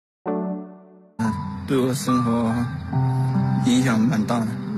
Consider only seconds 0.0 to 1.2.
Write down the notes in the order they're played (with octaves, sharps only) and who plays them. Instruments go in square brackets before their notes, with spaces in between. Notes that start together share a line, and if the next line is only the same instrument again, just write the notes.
[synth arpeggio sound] F#3 A3 D4